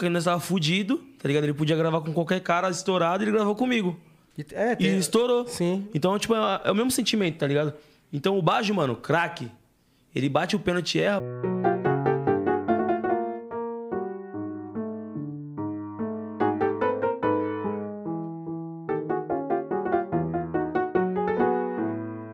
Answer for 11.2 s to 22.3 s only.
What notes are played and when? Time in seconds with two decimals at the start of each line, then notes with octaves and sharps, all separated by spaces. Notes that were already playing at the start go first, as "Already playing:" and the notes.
Already playing: B2
11.43 F#3
11.64 F4 G4
11.84 C#3 F#4 G#4
12.06 G4 A4
12.27 G2 G4 A4
12.46 F#4 G#4
12.68 A3 F4
12.79 F#4
12.89 F4
13.04 F#4
13.09 A#3 F4
13.51 A#3
13.92 G3 F#4
14.34 G#2
14.75 A3
15.15 D3
15.57 G#2
15.99 A3
16.40 G#2 F#4 G#4
16.61 G4 A4
16.81 C4 A4 B4
17.02 A#4 C5
17.23 G#2 A4 B4
17.64 G#3
18.05 E3
18.46 E3
18.88 D#3 G4 A4
19.09 F#4 G#4
19.29 C#4 F4 G4
19.50 F4 G4
19.71 G3 F#4 G#4
19.85 F#4
19.92 F4 G4
20.12 E2 F4
20.34 F4
20.54 D#4 F#4
20.75 F#4
20.95 F#3 F#4
21.16 G#4
21.28 A4
21.37 B3 F#4 G#4
21.78 A2